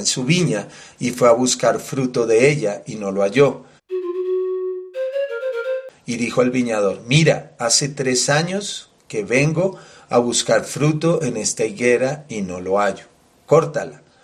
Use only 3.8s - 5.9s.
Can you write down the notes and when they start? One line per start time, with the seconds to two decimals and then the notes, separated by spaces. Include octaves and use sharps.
3.89 F#4
4.01 F4
4.14 F#4
4.24 F#4
4.94 C5
5.12 C#5
5.29 A#4
5.40 C5
5.52 A#4
5.64 C5